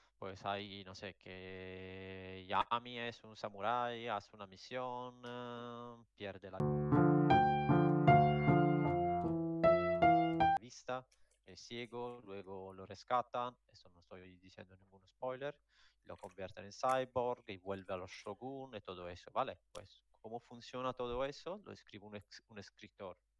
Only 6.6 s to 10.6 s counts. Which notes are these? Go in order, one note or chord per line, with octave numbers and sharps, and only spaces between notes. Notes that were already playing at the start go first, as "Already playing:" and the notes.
Already playing: D2
D3 F3
D2 G5
D3 F3
D2 F5
D3 F3
F2
E3
F2 E5
E3 F5
G5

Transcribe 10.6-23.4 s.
vista, es ciego, luego lo rescatan, esto no estoy diciendo ningún spoiler, lo convierten en cyborg y vuelve a los shogun y todo eso, ¿vale? Pues cómo funciona todo eso lo escribe un, ex- un escritor,